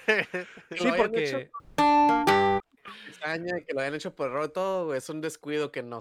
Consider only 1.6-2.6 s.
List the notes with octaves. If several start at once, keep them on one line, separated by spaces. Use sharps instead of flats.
D4
A#3
G2 G4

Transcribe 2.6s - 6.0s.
por cizaña, que lo hayan hecho por error, todo, güey, es un descuido que no